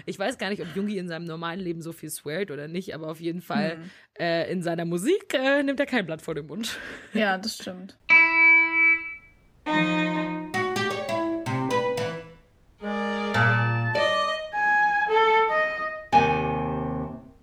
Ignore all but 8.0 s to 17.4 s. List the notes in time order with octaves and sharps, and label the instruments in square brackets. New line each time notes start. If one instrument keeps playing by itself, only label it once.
[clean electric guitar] E4
[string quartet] F3 D#4
[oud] F#4
G4
C#5
E4
C3
B4
E3
[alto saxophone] G#3 [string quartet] G#4 A#4 D5
[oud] A#2 [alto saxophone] A5
[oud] D5 [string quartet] D#5
[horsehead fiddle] G#5
A4
D#5
[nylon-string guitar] D#2 C3 G#5